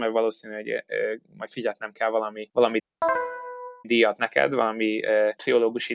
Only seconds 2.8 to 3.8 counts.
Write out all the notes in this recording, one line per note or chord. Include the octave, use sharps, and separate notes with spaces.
E4
C5
B4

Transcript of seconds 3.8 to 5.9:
díjat neked, valami pszichológusi